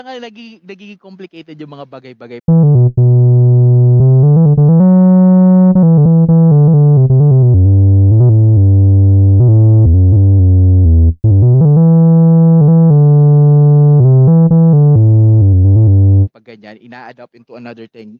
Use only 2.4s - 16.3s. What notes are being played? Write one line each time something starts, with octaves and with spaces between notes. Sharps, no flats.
E3
D3
B2
B2
C3
D3
E3
D3
D3
E3
F#3
F#3
E3
D3
E3
E3
D3
E3
D3
C3
C3
D3
C3
B2
F#2
G2
A2
B2
A2
G2
B2
A2
E2
F#2
A2
G2
F#2
E2
A2
G2
B2
C3
E3
D3
E3
D3
E3
D3
B2
C3
E3
E3
D3
A2
G2
F#2
G2
A2
G2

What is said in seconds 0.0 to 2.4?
nga nagiging, nagiging complicated yung mga bagay-bagay